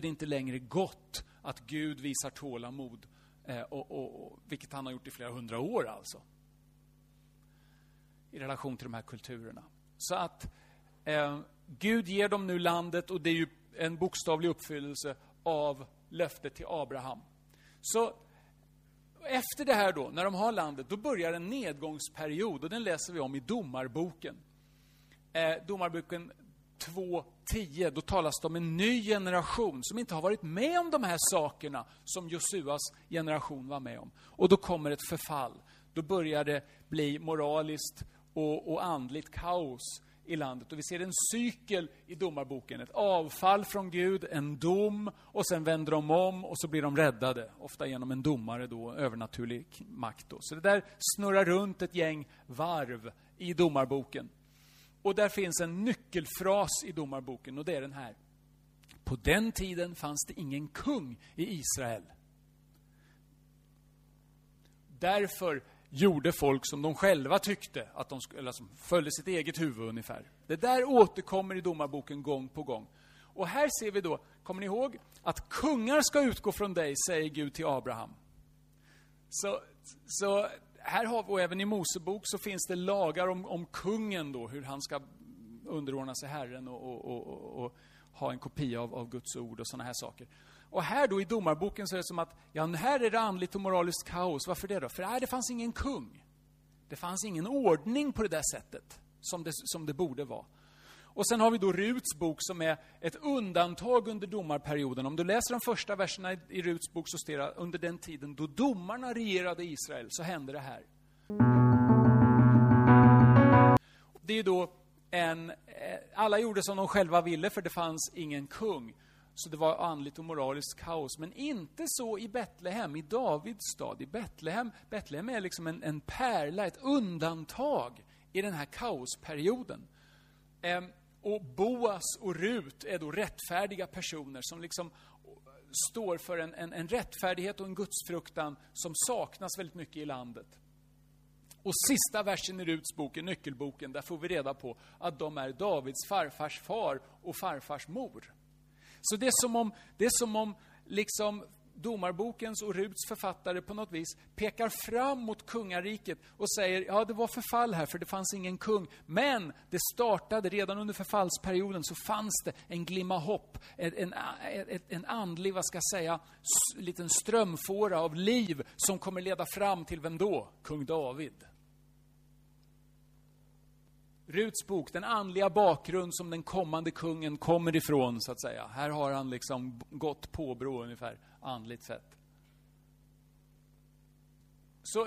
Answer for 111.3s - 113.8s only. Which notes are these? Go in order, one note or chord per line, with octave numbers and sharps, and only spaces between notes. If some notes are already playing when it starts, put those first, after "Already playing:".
Already playing: G#3
B2
B2
B2
B2 A3
B2
B2
B2
B2
B2
B2 B3
B2
B2
B2 C#4
B2 B3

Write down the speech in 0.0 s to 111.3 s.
är det inte längre gott att Gud visar tålamod. Eh, och, och, och, vilket han har gjort i flera hundra år alltså. I relation till de här kulturerna. Så att eh, Gud ger dem nu landet och det är ju en bokstavlig uppfyllelse av löftet till Abraham. Så efter det här då, när de har landet, då börjar en nedgångsperiod och den läser vi om i Domarboken. Eh, domarboken 2.10, då talas det om en ny generation som inte har varit med om de här sakerna som Josuas generation var med om. Och då kommer ett förfall. Då börjar det bli moraliskt och, och andligt kaos i landet. Och vi ser en cykel i domarboken. Ett avfall från Gud, en dom och sen vänder de om och så blir de räddade. Ofta genom en domare då, övernaturlig makt. Då. Så det där snurrar runt ett gäng varv i domarboken. Och där finns en nyckelfras i domarboken och det är den här. På den tiden fanns det ingen kung i Israel. Därför gjorde folk som de själva tyckte, att de, eller som följde sitt eget huvud ungefär. Det där återkommer i domarboken gång på gång. Och här ser vi då, kommer ni ihåg, att kungar ska utgå från dig, säger Gud till Abraham. Så, så här har vi, och även i Mosebok så finns det lagar om, om kungen då, hur han ska underordna sig Herren och, och, och, och ha en kopia av, av Guds ord och sådana här saker. Och här då i domarboken så är det som att, ja, här är det andligt och moraliskt kaos. Varför det då? För nej, det fanns ingen kung. Det fanns ingen ordning på det där sättet, som det, som det borde vara. Och sen har vi då Ruts bok som är ett undantag under domarperioden. Om du läser de första verserna i Ruts bok så står det under den tiden då domarna regerade Israel, så hände det här.